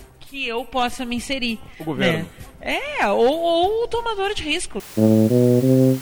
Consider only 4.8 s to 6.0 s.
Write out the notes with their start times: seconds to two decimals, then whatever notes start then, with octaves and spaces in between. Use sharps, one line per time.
4.97 A2
5.30 B2
5.62 C3